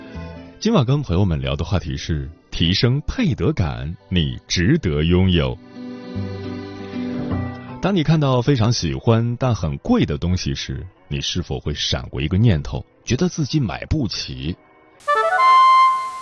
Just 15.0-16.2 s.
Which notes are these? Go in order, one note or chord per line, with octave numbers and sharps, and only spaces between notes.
D5
A4
E5
F#5
C6